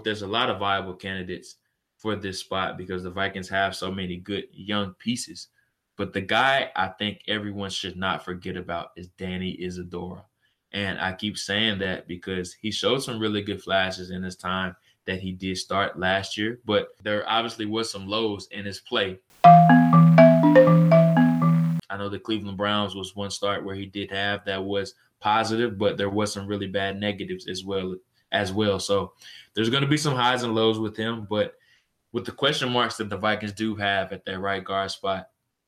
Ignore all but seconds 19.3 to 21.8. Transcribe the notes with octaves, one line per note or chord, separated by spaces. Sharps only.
E3 F5
B3
E3
B3 E5
D4
C5
E3
E3 E5
B3
E3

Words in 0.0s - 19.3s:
There's a lot of viable candidates for this spot because the Vikings have so many good young pieces. But the guy I think everyone should not forget about is Danny Isidora. And I keep saying that because he showed some really good flashes in his time that he did start last year, but there obviously was some lows in his play.